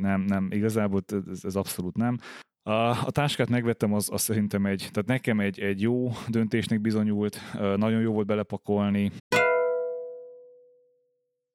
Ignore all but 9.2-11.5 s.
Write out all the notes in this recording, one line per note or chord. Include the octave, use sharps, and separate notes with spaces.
B4 E5 F5